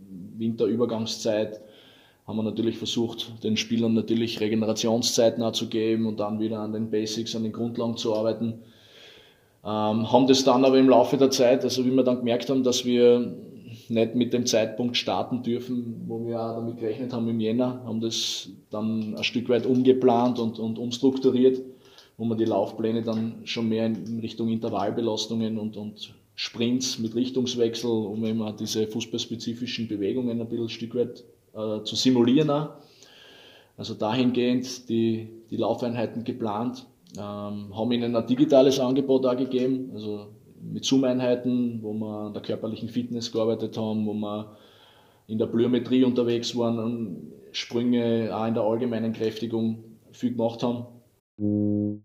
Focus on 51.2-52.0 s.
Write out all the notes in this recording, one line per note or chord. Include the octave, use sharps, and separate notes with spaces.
G#2